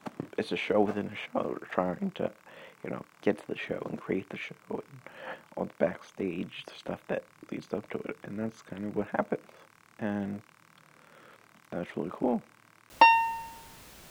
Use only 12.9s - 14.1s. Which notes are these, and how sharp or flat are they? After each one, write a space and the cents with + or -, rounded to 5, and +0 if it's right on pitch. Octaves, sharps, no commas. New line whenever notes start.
A#5 -35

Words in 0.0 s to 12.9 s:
it's a show within a show. They're trying to you know, get to the show and create the show and all the backstage stuff that leads up to it. And that's kind of what happens. And that's really cool.